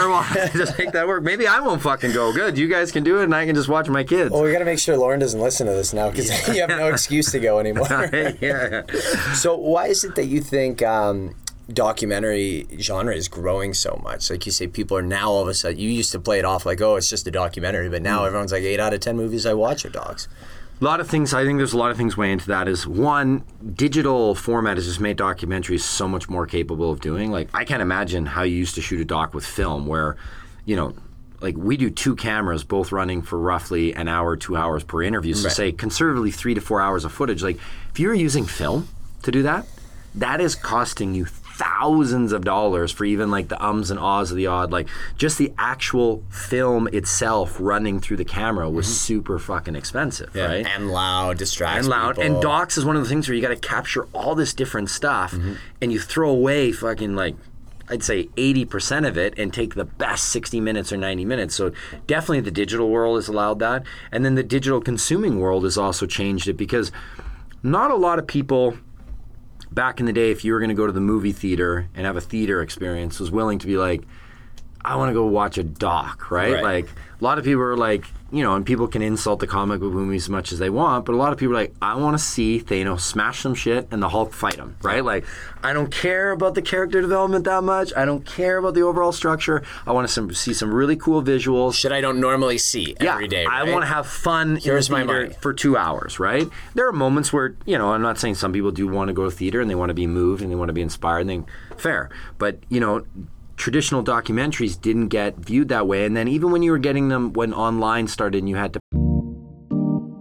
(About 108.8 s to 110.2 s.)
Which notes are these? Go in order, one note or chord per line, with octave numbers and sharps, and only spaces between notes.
D2 D3 F3 A#3
D#3 G3 A#3 D4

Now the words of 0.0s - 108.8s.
Well, just make that work. Maybe I won't fucking go. Good, you guys can do it, and I can just watch my kids. Well, we got to make sure Lauren doesn't listen to this now because you have no excuse to go anymore. yeah. So why is it that you think um, documentary genre is growing so much. Like you say, people are now all of a sudden. You used to play it off like, oh, it's just a documentary, but Hmm. now everyone's like, eight out of ten movies I watch are docs. A lot of things. I think there's a lot of things way into that. Is one digital format has just made documentaries so much more capable of doing. Like I can't imagine how you used to shoot a doc with film, where you know, like we do two cameras, both running for roughly an hour, two hours per interview. So Right. say conservatively three to four hours of footage. Like if you're using film to do that, that is costing you thousands of dollars for even like the ums and ahs of the odd like just the actual film itself running through the camera was mm-hmm. super fucking expensive right And loud, distracts and loud. people. And docs is one of the things where you got to capture all this different stuff, mm-hmm. and you throw away fucking like. I'd say 80% of it and take the best 60 minutes or 90 minutes. So definitely the digital world has allowed that. And then the digital consuming world has also changed it because not a lot of people back in the day, if you were going to go to the movie theater and have a theater experience, was willing to be like, I want to go watch a doc, right? Right. Like a lot of people are like, you know, and people can insult the comic book movies as much as they want, but a lot of people are like, I want to see Thanos smash some shit and the Hulk fight him, right? Like, I don't care about the character development that much. I don't care about the overall structure. I want to some, see some really cool visuals. shit I don't normally see every day. Right? I want to have fun Here's my money. for two hours, right? There are moments where, you know, I'm not saying some people do want to go to theater and they want to be moved and they want to be inspired and they, fair. But, you know, traditional documentaries didn't get viewed that way. And then even when you were getting them when online started and you had to